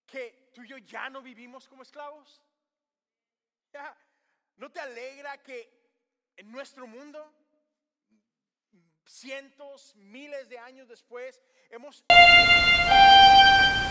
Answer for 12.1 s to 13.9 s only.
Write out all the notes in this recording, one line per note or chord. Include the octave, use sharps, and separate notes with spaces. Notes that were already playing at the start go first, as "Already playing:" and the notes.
Already playing: F5
G5